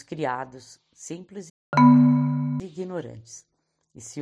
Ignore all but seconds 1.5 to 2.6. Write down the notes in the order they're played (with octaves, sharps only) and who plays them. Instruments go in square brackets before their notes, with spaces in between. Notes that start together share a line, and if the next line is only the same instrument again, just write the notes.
[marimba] D3 B3